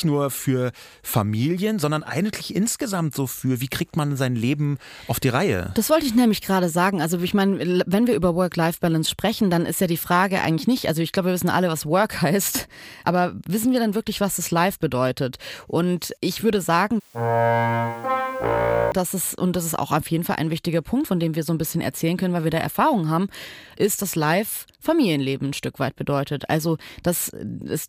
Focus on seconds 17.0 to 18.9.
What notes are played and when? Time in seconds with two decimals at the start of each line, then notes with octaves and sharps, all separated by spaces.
17.16 A#2
18.04 C4
18.40 A#1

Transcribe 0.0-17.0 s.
nur für Familien, sondern eigentlich insgesamt so für, wie kriegt man sein Leben auf die Reihe? Das wollte ich nämlich gerade sagen. Also ich meine, wenn wir über Work-Life-Balance sprechen, dann ist ja die Frage eigentlich nicht, also ich glaube, wir wissen alle, was Work heißt, aber wissen wir dann wirklich, was das Life bedeutet? Und ich würde sagen,